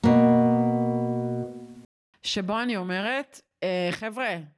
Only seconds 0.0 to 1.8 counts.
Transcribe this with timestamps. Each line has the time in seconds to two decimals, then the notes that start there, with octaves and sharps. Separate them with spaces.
0.03 B2 A#3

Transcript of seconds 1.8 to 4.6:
שבו אני אומרת, אה, חבר'ה,